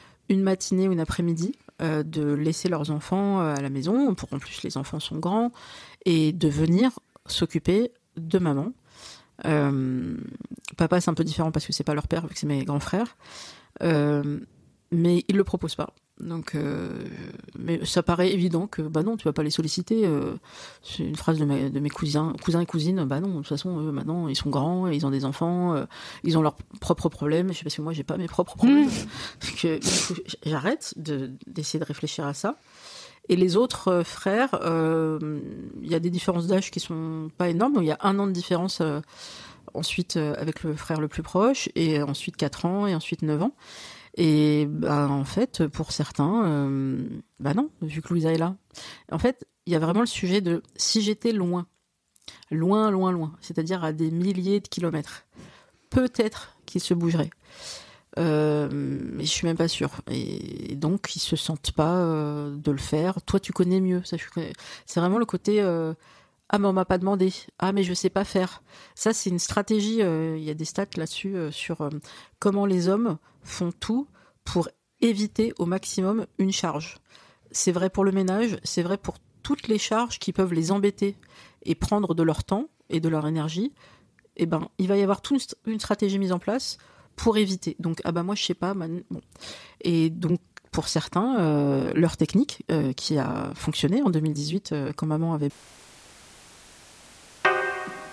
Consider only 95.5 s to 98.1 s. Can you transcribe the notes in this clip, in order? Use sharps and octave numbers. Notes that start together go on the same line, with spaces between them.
F#4 G4 C5 D#5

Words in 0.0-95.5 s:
une matinée ou une après-midi, euh, de laisser leurs enfants euh, à la maison, pour en plus les enfants sont grands, et de venir s'occuper de maman. Papa c'est un peu différent parce que c'est pas leur père vu que c'est mes grands frères, mais ils le proposent pas. Donc, euh, mais ça paraît évident que bah non, tu vas pas les solliciter. euh, c'est une phrase de, ma- de mes cousins, cousins et cousines. Bah non, de toute façon, eux, maintenant ils sont grands, ils ont des enfants, euh, ils ont leurs propres problèmes. Je sais parce que moi j'ai pas mes propres problèmes. il faut que j'arrête de d'essayer de réfléchir à ça. Et les autres euh, frères, euh, il y a des différences d'âge qui sont pas énormes. Il y a un an de différence. euh, ensuite avec le frère le plus proche, et ensuite 4 ans, et ensuite 9 ans. Et bah, en fait, pour certains, euh, bah non, vu que Louisa est là. En fait, il y a vraiment le sujet de si j'étais loin, loin, loin, loin, c'est-à-dire à des milliers de kilomètres, peut-être qu'il se bougerait. Euh, mais je suis même pas sûre. Et donc, ils se sentent pas euh, de le faire. Toi, tu connais mieux. Ça, je connais. C'est vraiment le côté. Ah, mais on m'a pas demandé. Ah, mais je sais pas faire. Ça, c'est une stratégie. euh, Il y a des stats là-dessus euh, sur euh, comment les hommes font tout pour éviter au maximum une charge. C'est vrai pour le ménage, c'est vrai pour toutes les charges qui peuvent les embêter et prendre de leur temps et de leur énergie. Eh ben, il va y avoir toute une st- une stratégie mise en place pour éviter. Donc, ah bah moi je sais pas. Bon. Et donc pour certains, euh, leur technique euh, qui a fonctionné en 2018 euh, quand maman avait